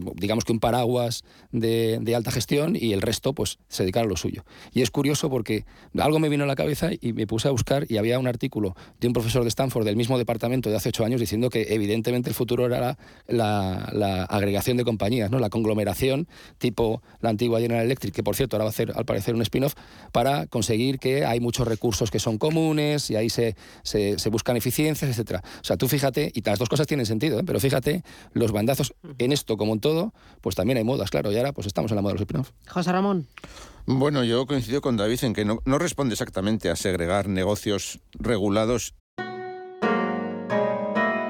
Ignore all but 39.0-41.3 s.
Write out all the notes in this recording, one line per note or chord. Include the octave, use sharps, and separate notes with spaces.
F#4
G#2 F#3 A#3 F#4
G3 G#3 D#4 C#5
A#3 E4 F#4 D#5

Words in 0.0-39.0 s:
digamos que un paraguas de, alta gestión y el resto pues se dedicar a lo suyo. Y es curioso porque algo me vino a la cabeza y me puse a buscar y había un artículo de un profesor de Stanford del mismo departamento de hace ocho años diciendo que evidentemente el futuro era la, agregación de compañías, ¿no? la conglomeración tipo la antigua General Electric, que por cierto ahora va a hacer al parecer un spin-off, para conseguir que hay muchos recursos que son comunes y ahí se, se, buscan eficiencias, etcétera. O sea, tú fíjate, y las dos cosas tienen sentido, ¿eh? pero fíjate, los bandazos en esto como en todo, pues también hay modas claro, y ahora pues estamos en la moda de los spin José Ramón. Bueno, yo coincido con David en que no, no, responde exactamente a segregar negocios regulados